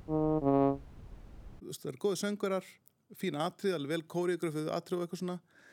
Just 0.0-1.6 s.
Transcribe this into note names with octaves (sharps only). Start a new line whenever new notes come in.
D#3
C#3